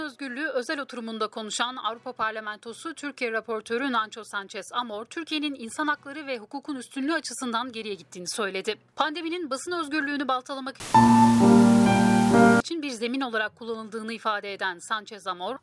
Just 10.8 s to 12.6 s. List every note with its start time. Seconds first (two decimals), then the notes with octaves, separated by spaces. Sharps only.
10.94 A#2 A5
11.40 G3 A#3
11.86 A#2 G5
12.31 G3 A#3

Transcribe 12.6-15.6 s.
için bir zemin olarak kullanıldığını ifade eden Sanchez Amor,